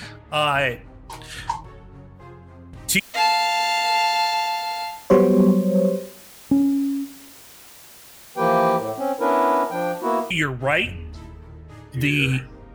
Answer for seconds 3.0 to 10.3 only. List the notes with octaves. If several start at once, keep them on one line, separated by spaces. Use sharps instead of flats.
F5 A5
F#3 G3 B3 C5 C#5
C#4
E3 F3 A#3 G4 B4 G5
A2
C4 C#4
B3 C#4 D4 E4 A#4 B4
F3 D4 G5
A#3 B3 E4 F#4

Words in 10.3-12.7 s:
your right, the